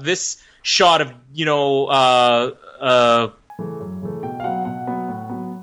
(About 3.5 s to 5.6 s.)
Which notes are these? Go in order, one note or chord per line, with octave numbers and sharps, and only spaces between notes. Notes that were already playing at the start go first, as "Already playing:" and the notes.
Already playing: G#5
C#3 E3 A3
F#2
C#3 E3 A3
B2 G5
F5
F#3 B3 F#5
B2 F#5
F#3 B3
A2
F#3 B3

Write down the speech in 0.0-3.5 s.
this shot of, you know, uh, uh,